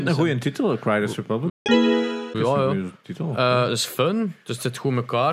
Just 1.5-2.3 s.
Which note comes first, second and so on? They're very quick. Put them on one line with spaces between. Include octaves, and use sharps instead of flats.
G#4 A#3 B4 E4